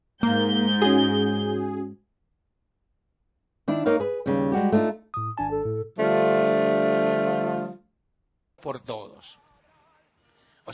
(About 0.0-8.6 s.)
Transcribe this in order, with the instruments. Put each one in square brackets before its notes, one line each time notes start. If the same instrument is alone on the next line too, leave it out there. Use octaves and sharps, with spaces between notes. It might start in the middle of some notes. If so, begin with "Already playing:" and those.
[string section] G#2 G6 [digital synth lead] A#3
[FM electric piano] C#4 F#4 [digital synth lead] G#4
[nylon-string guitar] D#3 D4 E4
A#3 D#4 A#4 C#5 F5
G#4 B4
D#2 C#3 G3
G3 G#3 F#4 G4
A3 D4 D#4 F4
[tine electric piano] A2 D#6
[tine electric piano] G#1 D4 A5 [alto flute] G#5
[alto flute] A4
[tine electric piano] A2
[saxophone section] D3 F3 G3 A3 D4 F4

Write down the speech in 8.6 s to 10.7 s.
por todos. O